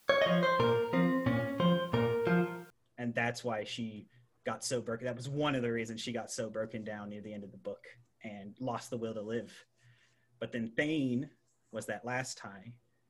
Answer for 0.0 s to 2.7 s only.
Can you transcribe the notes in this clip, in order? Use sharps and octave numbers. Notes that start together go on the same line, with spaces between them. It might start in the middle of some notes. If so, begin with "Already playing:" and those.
C#5
D#5
F3 C#5
C5
A#2 A#4
F3 C4
A#2 C#4
F3 C5
A#2 A#4
F3